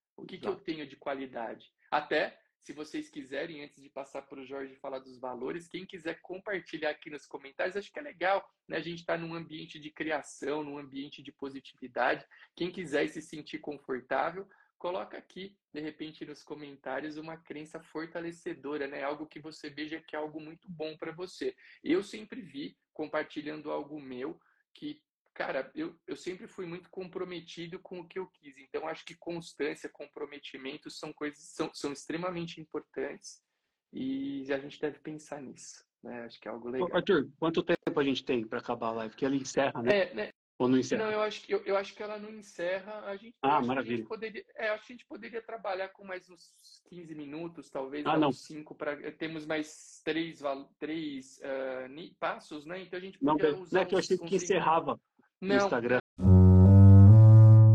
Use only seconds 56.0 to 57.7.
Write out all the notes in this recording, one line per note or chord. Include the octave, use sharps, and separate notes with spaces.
F#2
G2
A2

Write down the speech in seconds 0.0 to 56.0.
O que, que eu tenho de qualidade? Até, se vocês quiserem, antes de passar para o Jorge falar dos valores, quem quiser compartilhar aqui nos comentários, acho que é legal. Né? A gente está num ambiente de criação, num ambiente de positividade. Quem quiser se sentir confortável, coloca aqui, de repente, nos comentários uma crença fortalecedora, né? Algo que você veja que é algo muito bom para você. Eu sempre vi, compartilhando algo meu, que, cara, eu, eu sempre fui muito comprometido com o que eu quis. Então, acho que constância, comprometimento são coisas são, são extremamente importantes e a gente deve pensar nisso. Né? Acho que é algo legal. Arthur, quanto tempo a gente tem para acabar a live? Porque ela encerra, né? É, né? Ou não encerra? Não, eu acho que, eu, eu acho que ela não encerra. A gente, ah, maravilha. A gente poderia, é, acho que a gente poderia trabalhar com mais uns 15 minutos, talvez, ah, não. cinco para temos mais três, três uh, passos, né? Então a gente poderia não, usar. Não é que eu achei que encerrava. No não, Instagram.